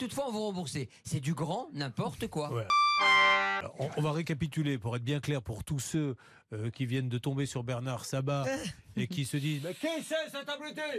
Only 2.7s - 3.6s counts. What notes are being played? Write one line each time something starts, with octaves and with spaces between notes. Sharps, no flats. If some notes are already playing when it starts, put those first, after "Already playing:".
Already playing: D6
G3 D4 G4 C6